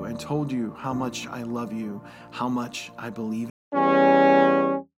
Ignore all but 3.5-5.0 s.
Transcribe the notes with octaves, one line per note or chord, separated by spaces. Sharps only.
E2 G3 C#4